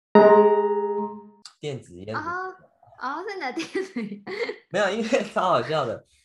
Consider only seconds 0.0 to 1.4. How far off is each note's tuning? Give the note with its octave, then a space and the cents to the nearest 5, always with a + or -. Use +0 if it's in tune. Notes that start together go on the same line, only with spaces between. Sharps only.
G#3 +25 G#4 -40 A#5 +0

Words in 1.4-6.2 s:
电子烟。哦哦，是你的电子烟。没有，因为 超好笑的，